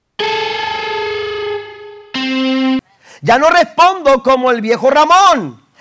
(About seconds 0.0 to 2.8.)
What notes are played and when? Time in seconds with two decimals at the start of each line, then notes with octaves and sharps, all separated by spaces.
0.20 G#4 A4
2.15 C4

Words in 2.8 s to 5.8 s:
Ya no respondo como el viejo Ramón.